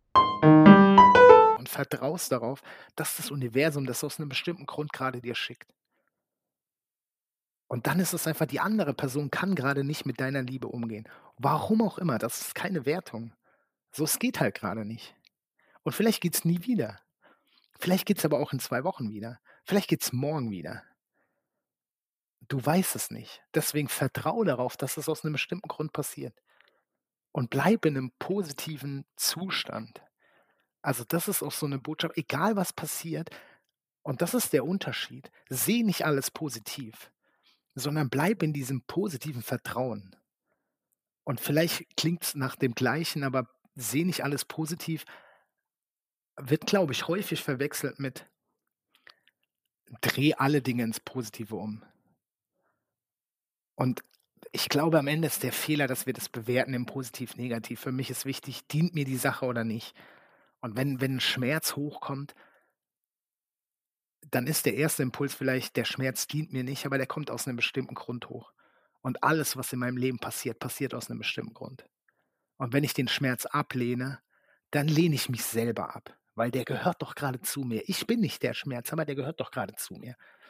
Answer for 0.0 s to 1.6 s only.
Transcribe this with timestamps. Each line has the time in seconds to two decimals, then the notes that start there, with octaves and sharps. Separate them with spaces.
0.16 C6
0.43 D#3
0.66 G3
0.98 B5
1.15 B4
1.29 A4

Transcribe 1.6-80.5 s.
und vertraust darauf, dass das Universum das aus einem bestimmten Grund gerade dir schickt. Und dann ist es einfach, die andere Person kann gerade nicht mit deiner Liebe umgehen. Warum auch immer, das ist keine Wertung. So, es geht halt gerade nicht. Und vielleicht geht's nie wieder. Vielleicht geht's aber auch in zwei Wochen wieder. Vielleicht geht's morgen wieder. Du weißt es nicht. Deswegen vertraue darauf, dass es aus einem bestimmten Grund passiert. Und bleib in einem positiven Zustand. Also das ist auch so eine Botschaft, egal was passiert. Und das ist der Unterschied. Seh nicht alles positiv, sondern bleib in diesem positiven Vertrauen. Und vielleicht klingt es nach dem gleichen, aber seh nicht alles positiv, wird, glaube ich, häufig verwechselt mit dreh alle Dinge ins Positive um. Und ich glaube, am Ende ist der Fehler, dass wir das bewerten im Positiv, Negativ. Für mich ist wichtig, dient mir die Sache oder nicht. Und wenn, wenn ein Schmerz hochkommt, dann ist der erste Impuls vielleicht, der Schmerz dient mir nicht, aber der kommt aus einem bestimmten Grund hoch. Und alles, was in meinem Leben passiert, passiert aus einem bestimmten Grund. Und wenn ich den Schmerz ablehne, dann lehne ich mich selber ab, weil der gehört doch gerade zu mir. Ich bin nicht der Schmerz, aber der gehört doch gerade zu mir.